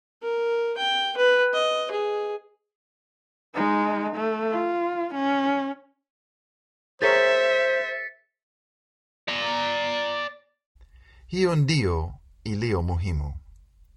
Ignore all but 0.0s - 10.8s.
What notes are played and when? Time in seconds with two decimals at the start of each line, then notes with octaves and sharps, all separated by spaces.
0.23 A#4
0.77 G5
1.17 B4
1.54 D#5
1.91 G#4
3.55 G#3 D#4
4.16 A3
4.51 F4
5.15 C#4
7.02 G#4 A#4 C5 C#5 E5 A6 B6 C#7
9.28 D5 A#5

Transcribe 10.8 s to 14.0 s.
Hiyo ndiyo iliyo muhimu.